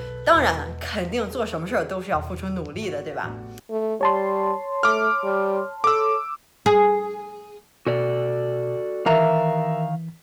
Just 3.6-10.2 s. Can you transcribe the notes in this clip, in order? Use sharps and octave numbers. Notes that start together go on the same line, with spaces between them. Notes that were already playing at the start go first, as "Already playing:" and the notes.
A3
G3 C#5 A5 C6
A3 D6 F6
G3
A4 D6 E6
G#4
B2 F#4 A4 D5
D#3 E3 A#4 E5 F5 A#5